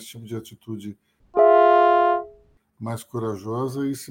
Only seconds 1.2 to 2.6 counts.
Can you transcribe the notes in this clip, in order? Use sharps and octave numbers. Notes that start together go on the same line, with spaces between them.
F4 G#4 E5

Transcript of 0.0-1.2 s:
esse tipo de atitude